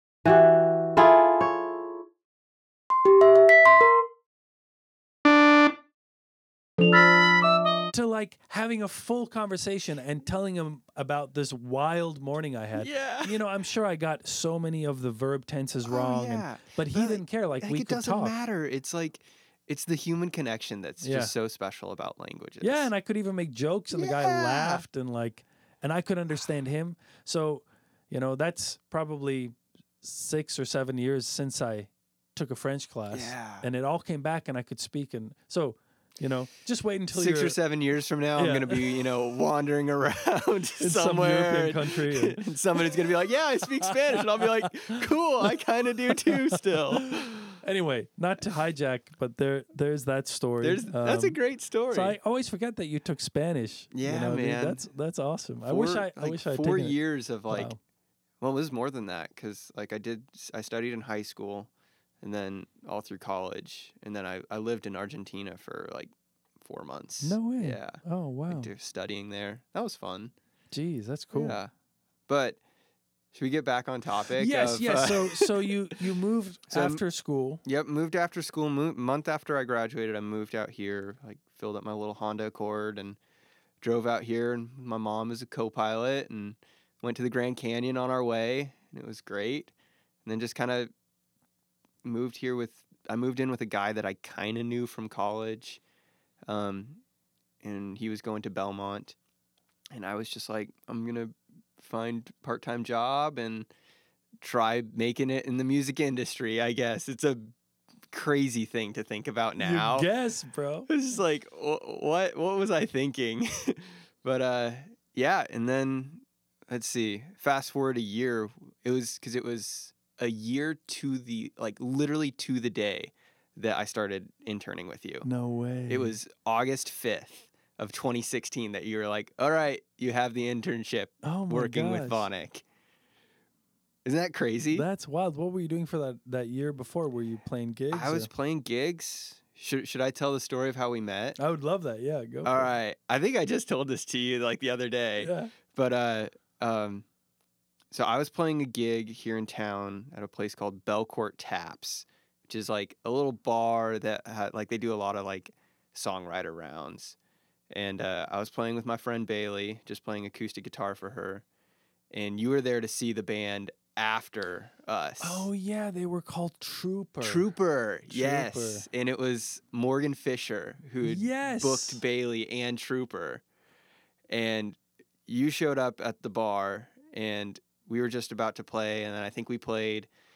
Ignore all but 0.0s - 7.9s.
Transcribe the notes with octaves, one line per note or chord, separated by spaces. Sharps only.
E3 F#4 G4
E4 F4 G#4 A4
C#5
C6
G4
E5
E5
B6
C6
A#4
D4
F3 D4 A4 F7
B5 E6 F6 A6
E5 D6 E6
D#5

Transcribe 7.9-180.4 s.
to like having a full conversation and telling him about this wild morning I had. Yeah. You know, I'm sure I got so many of the verb tenses wrong, Oh, wrong, yeah. and, but he But, didn't care. Like, Like, we it could doesn't talk. matter. It's like it's the human connection that's Yeah. just so special about languages. Yeah, and I could even make jokes, and the guy laughed, and like, and I could understand him. So, you know, that's probably six or seven years since I took a French class, Yeah. and it all came back, and I could speak. And so, you know, just wait until 6 you're or seven years from now, I'm Yeah. going to be, you know, wandering around somewhere in some somewhere. European country. and- and somebody's going to be like, yeah, I speak Spanish. And I'll be like, cool, I kind of do too still. anyway, not to hijack, but there, there's that story. There's, that's a Um, great story. So I always forget that you took Spanish. you Yeah, know, dude, man. that's that's awesome. I wish Four- I, I like wish I four taken it. years of like Wow. well it was more than that because like i did i studied in high school and then all through college and then i, I lived in argentina for like four months No way. yeah Oh wow. like, studying there that was fun Jeez, that's cool. yeah but should we get back on topic Yes, of, yes. uh, So so you you moved So after school. Yep, moved after school. Mo- month after I graduated, I moved out here. Like filled up my little Honda Accord and drove out here. And my mom is a co-pilot, and went to the Grand Canyon on our way, and it was great. And then just kind of moved here with. I moved in with a guy that I kind of knew from college, um, and he was going to Belmont, and I was just like, I'm gonna find part-time job and try making it in the music industry. I guess it's a crazy thing to think about now. You guess, bro. It's just like wh- what what was I thinking? but uh yeah, and then let's see. Fast forward a year, it was cuz it was a year to the like literally to the day that I started interning with you. No way. It was August 5th of 2016 that you were like, "All right, you have the internship oh my working with gosh. Vonic." Isn't that crazy? That's wild. What were you doing for that that year before? Were you playing gigs? I was or- playing gigs, should should I tell the story of how we met? I would love that. Yeah, go. All right. I think I just told this to you like the other day. Yeah. But uh um so I was playing a gig here in town at a place called Belcourt Taps, which is like a little bar that had, like they do a lot of like songwriter rounds. And uh, I was playing with my friend Bailey, just playing acoustic guitar for her. And you were there to see the band after us. Oh yeah, they were called Trooper. Trooper, yes. And it was Morgan Fisher who Yes. booked Bailey and Trooper. And you showed up at the bar and we were just about to play and then I think we played